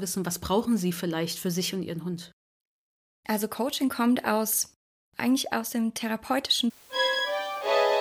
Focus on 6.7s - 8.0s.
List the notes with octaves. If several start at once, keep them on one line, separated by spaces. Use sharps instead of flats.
C5 B5 G#6
D5 G5
G#4 B4 C#5 D#5 E5 A5